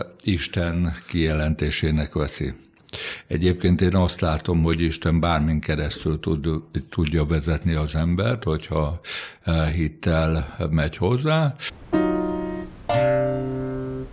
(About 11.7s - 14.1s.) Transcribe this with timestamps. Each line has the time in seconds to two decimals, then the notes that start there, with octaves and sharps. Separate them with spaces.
11.93 F#3 D#4 F4
12.89 C3 D4 F5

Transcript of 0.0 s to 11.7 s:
Isten kijelentésének veszi. Egyébként én azt látom, hogy Isten bármin keresztül tud, tudja vezetni az embert, hogyha hittel megy hozzá.